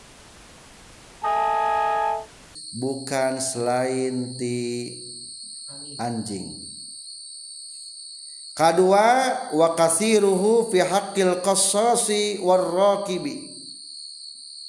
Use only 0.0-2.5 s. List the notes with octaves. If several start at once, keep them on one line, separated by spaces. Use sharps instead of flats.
A4 D#5 E5 G#5 A5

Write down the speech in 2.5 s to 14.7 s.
bukan selain ti anjing. Kedua wa kasiruhu fi haqqil qassasi warraqibi